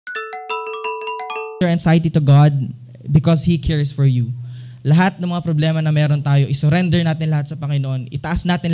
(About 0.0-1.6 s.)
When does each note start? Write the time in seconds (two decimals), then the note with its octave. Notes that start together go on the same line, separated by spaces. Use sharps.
0.07 F#6
0.15 A4 E6 A6
0.33 F#5
0.49 A4 B5 E6
0.67 A4
0.73 D6
0.84 A4 B5
1.01 A4
1.07 B5
1.20 F#5
1.30 A5 D6
1.36 A4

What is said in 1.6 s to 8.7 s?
your anxiety to God because He cares for you lahat ng mga problema na meron tayo, isurrender natin lahat sa Panginoon, itaas natin